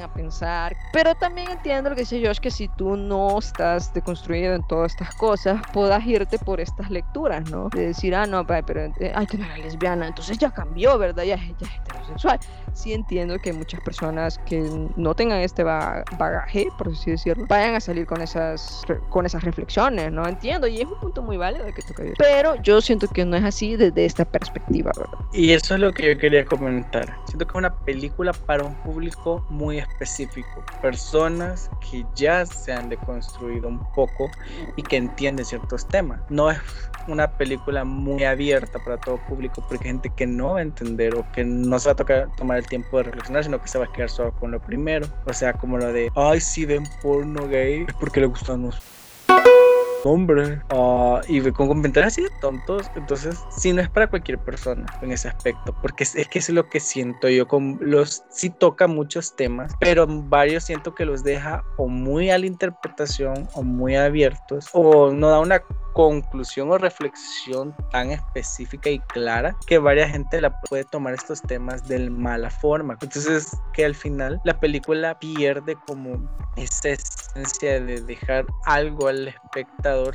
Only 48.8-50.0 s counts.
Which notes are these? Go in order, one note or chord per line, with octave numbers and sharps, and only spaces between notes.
F#4
E5
B4